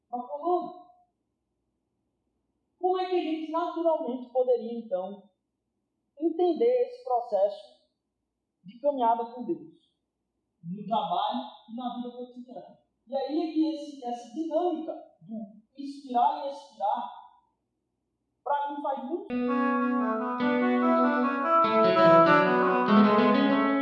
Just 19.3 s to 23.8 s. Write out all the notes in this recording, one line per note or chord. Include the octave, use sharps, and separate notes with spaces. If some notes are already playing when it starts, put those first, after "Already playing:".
Already playing: B3
C#4
C#4
A3
B3
B3 D4
F#4
E4
D4
C#4
E4
A3 E4
F#3
F#3 E4
E3
F#3 D4
B3
C#4
B3
G#3 A3
B3
G#3 A3
G#3 B3
G#3 C#4
A3 C#4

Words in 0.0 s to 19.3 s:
Como é que a gente naturalmente poderia, então, entender esse processo de caminhada com Deus? No trabalho e na vida cotidiana. E aí é que esse, essa dinâmica do inspirar e expirar, para mim faz muito